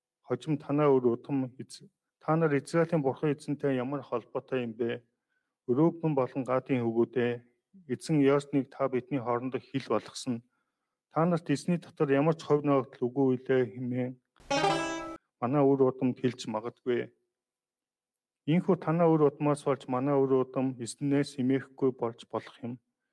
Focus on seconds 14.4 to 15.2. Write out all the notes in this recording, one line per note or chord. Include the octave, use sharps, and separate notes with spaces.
C#4
D#4
G4
E4